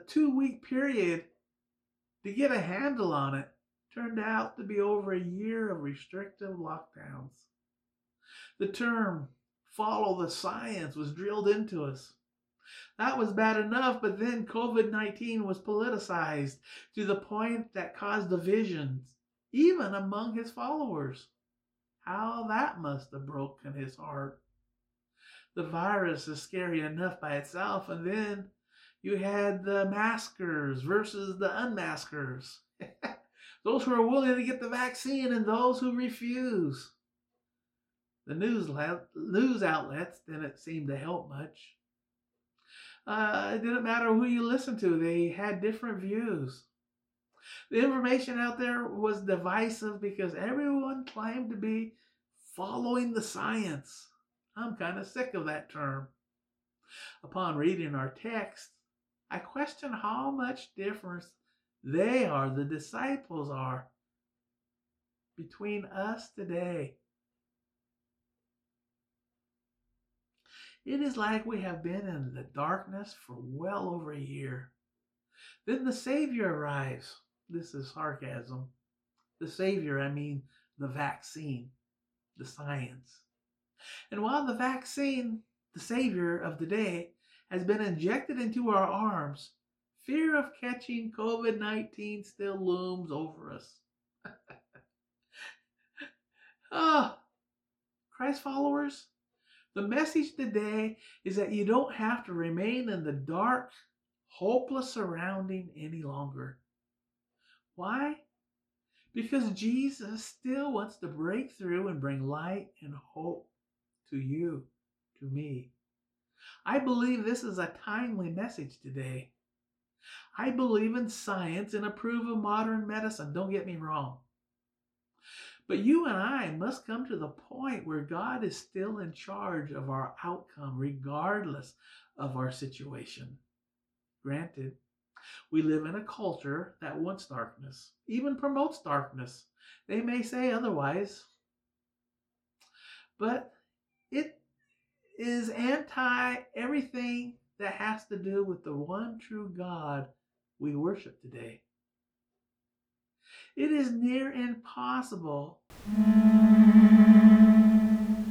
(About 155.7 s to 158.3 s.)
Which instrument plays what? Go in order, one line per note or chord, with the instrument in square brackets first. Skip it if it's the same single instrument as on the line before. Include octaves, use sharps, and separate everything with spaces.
[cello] G#3 A3